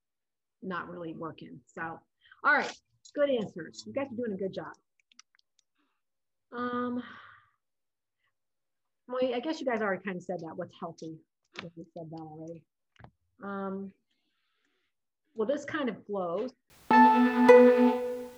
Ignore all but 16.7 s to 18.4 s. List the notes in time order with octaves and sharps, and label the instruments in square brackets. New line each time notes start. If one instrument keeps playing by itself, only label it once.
[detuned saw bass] B3 [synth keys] A4 A5
[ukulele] B4